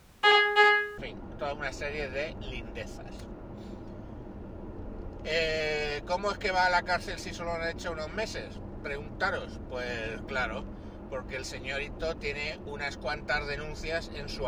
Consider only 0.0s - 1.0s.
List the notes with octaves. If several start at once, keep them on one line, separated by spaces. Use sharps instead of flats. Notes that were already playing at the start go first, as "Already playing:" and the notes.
G#4
G#4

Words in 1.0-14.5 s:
fin, toda una serie de lindezas. Eh, ¿Cómo es que va a la cárcel si solo han hecho unos meses? Preguntaros, pues claro, porque el señorito tiene unas cuantas denuncias en su